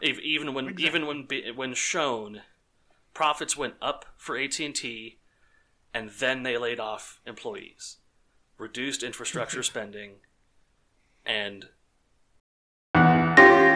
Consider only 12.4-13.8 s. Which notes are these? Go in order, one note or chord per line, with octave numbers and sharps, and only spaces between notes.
E2 F#5
C#4 F4 G4 A#6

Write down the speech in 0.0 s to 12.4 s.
Even when Exactly. even when when shown, profits went up for AT and T, and then they laid off employees, reduced infrastructure spending, and